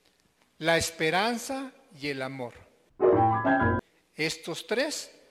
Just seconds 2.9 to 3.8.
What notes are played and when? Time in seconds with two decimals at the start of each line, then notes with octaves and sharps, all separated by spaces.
2.99 F4 F#4 G#4 A#4 D5
3.12 A2 G5
3.31 B5 D6 G#6
3.44 C#4 E5 G5 F6 G6 G#6
3.59 G#1 A#2 B5 F6 G#6